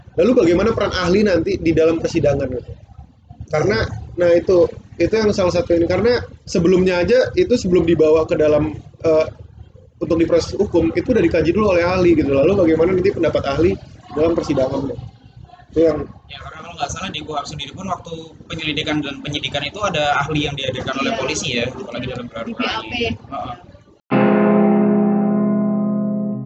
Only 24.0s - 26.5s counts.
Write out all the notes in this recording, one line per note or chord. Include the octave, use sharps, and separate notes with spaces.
C3 F3 G#3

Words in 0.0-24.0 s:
Lalu bagaimana peran ahli nanti di dalam persidangan gitu? Karena nah itu itu yang salah satu ini karena sebelumnya aja itu sebelum dibawa ke dalam eh, untuk diproses hukum itu udah dikaji dulu oleh ahli gitu. Lalu bagaimana nanti pendapat ahli dalam persidangan itu yang Ya karena kalau nggak salah di KUHP sendiri pun waktu penyelidikan dan penyidikan itu ada ahli yang dihadirkan oleh Iya. polisi ya, apalagi dalam Di BAP. Heeh.